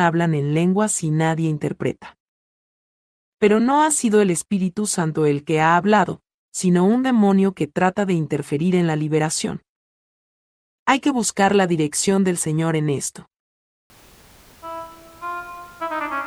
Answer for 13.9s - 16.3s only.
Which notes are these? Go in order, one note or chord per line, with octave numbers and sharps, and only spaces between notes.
E4
F4
E4
D#4
D4
C#4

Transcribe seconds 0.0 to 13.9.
hablan en lenguas y nadie interpreta. Pero no ha sido el Espíritu Santo el que ha hablado, sino un demonio que trata de interferir en la liberación. Hay que buscar la dirección del Señor en esto.